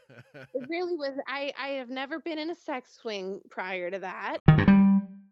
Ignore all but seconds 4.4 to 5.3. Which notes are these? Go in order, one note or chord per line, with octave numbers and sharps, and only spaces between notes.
D#3
G2
G3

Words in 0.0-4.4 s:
It really was. I, I have never been in a sex swing prior to that.